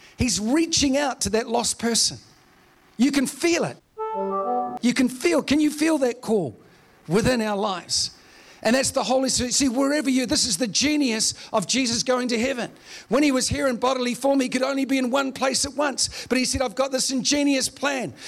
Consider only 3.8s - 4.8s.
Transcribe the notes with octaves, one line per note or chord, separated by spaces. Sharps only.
A4
G3
G4
B3
D2